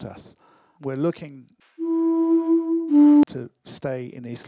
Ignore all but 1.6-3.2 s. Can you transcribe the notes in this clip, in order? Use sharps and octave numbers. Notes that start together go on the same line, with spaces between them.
E4
D4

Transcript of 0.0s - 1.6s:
us. We're looking